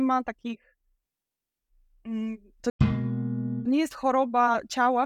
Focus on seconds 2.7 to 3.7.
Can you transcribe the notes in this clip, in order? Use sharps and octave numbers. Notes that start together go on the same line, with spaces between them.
B2 G#3 A#3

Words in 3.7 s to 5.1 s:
nie jest choroba ciała